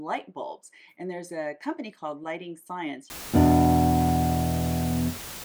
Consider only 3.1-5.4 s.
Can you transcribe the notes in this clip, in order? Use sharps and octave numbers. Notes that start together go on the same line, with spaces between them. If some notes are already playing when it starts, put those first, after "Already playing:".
E2 B2 D4